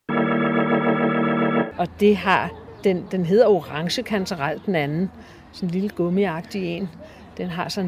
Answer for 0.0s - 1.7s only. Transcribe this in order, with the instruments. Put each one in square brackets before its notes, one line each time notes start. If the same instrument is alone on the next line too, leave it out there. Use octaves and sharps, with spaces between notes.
[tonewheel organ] D#3 G3 A#3 E4 A4 C#5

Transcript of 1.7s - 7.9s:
og det har, den, den hedder orange kantarel, den anden. Sådan en lille gummiagtig en. Den har sådan